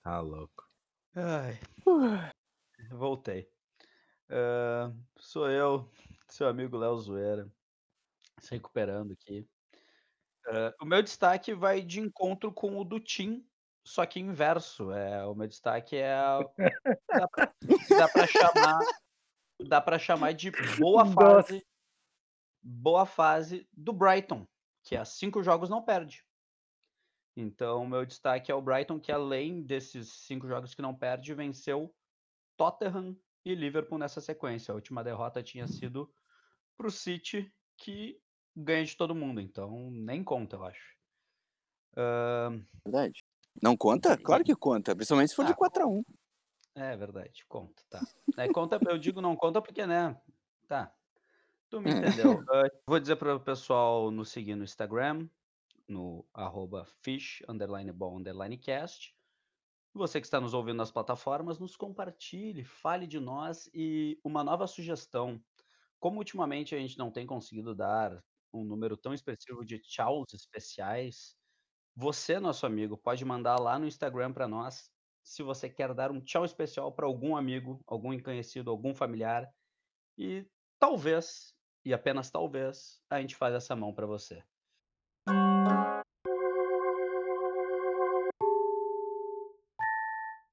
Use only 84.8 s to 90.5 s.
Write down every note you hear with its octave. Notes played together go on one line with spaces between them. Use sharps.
G3 C5 C#5 F#5
G#3 C#4
F#4 C5
G4 G#4 A5
A5 A6 A#6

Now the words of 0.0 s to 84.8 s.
Tá louco. Ai. Voltei. Ah, sou eu, seu amigo Léo Zoeira, se recuperando aqui. Ah, o meu destaque vai de encontro com o do Tim, só que inverso. É, o meu destaque é. Dá pra, dá pra chamar. Dá pra chamar de boa Nossa. fase. Boa fase do Brighton, que há cinco jogos não perde. Então, meu destaque é o Brighton, que além desses cinco jogos que não perde, venceu Tottenham e Liverpool nessa sequência. A última derrota tinha sido para o City, que ganha de todo mundo, então nem conta, eu acho. Ahn, Verdade. Não conta? Claro que conta, principalmente se for de Ah, 4x1. É verdade, conta, tá. É, conta, eu digo não conta porque, né? Tá. Tu me entendeu. Ah, vou dizer para o pessoal nos seguir no Instagram, no arroba fish, underline underline cast. Você que está nos ouvindo nas plataformas, nos compartilhe, fale de nós e uma nova sugestão. Como ultimamente a gente não tem conseguido dar um número tão expressivo de tchauz especiais, você, nosso amigo, pode mandar lá no Instagram para nós se você quer dar um tchau especial para algum amigo, algum conhecido, algum familiar. E talvez, e apenas talvez, a gente faz essa mão para você.